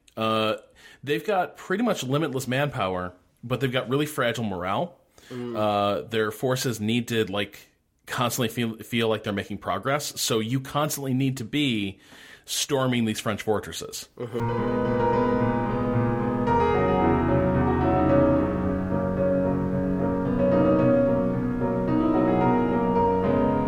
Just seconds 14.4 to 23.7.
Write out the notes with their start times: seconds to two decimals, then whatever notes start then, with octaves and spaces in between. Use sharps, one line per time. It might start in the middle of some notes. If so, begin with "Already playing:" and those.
Already playing: A#2 A#4
14.49 B4
14.57 G#3 B3
14.68 B4
14.85 A#2 B4
14.99 A#4
15.12 G#3 B3 B4
15.39 A#2
15.66 G#3 B3
15.93 A#2
16.20 G#3 B3
16.47 E2 A#4
16.60 G#4
16.74 C#3 F#3 F#4
16.88 G#4
17.01 E2 E4
17.28 C#3 F#3
17.55 E2
17.67 F#4
17.81 C#3 F#3 E4
17.95 D#4
18.09 E2 C#4
18.36 C#3 F#3
18.63 F#2
18.90 C#3 F#3 A#3
19.17 F#2 C#4
19.43 C#3 F#3 A#3
19.71 F#2
19.99 C#3 F#3 A#3
20.25 F#2 B3
20.39 C#4
20.51 C#3 F#3 A#3 D#4
20.65 C#4
20.79 B2 C#4
21.06 F#3 A#3
21.33 B2
21.61 F#3 A#3
21.86 B2 D#4
22.00 E4
22.14 F#3 A#3 F#4
22.28 G#4
22.41 B2 A#4
22.68 F#3 A#3
22.95 F#2 A#4
23.23 C#3 G#3 B3